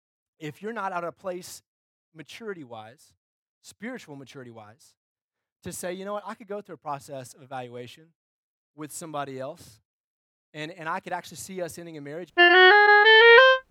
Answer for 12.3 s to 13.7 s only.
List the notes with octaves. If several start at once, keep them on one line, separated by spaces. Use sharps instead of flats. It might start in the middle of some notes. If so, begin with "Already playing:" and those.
F4
F4
F#4
G#4
G#4
A4
A#4
C5